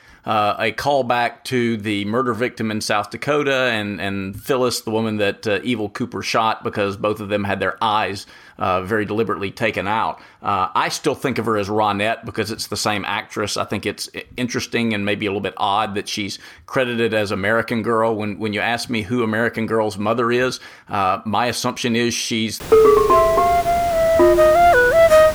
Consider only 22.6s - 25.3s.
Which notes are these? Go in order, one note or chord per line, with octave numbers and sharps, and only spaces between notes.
A4
G#4
G4
F#4 E5
G4 F5
F5
E5
F4 D#5
D#5
F5
B4
E5
D#5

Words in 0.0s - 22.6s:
uh, a callback to the murder victim in South Dakota and, and Phyllis, the woman that uh, Evil Cooper shot because both of them had their eyes uh, very deliberately taken out. Uh, I still think of her as Ronette because it's the same actress. I think it's interesting and maybe a little bit odd that she's credited as American Girl. When, when you ask me who American Girl's mother is, uh, my assumption is she's